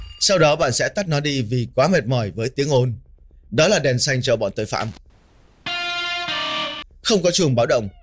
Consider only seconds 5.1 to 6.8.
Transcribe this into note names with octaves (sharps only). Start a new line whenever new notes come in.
F4 F5
D#4 D5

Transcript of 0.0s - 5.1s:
Sau đó bạn sẽ tắt nó đi vì quá mệt mỏi với tiếng ồn. Đó là đèn xanh cho bọn tội phạm.